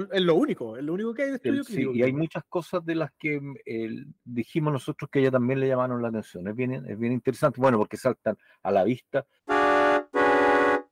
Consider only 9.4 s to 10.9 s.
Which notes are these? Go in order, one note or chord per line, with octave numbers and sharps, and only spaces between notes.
D4 F#4 G#4 D5 F5
C#4 D4 F#4 G#4 B4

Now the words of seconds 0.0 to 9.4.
lo único, es lo único que hay de estudio Sí, y hay muchas cosas de las que dijimos nosotros que ella también le llamaron la atención. Es bien, es bien interesante, bueno, porque saltan a la vista.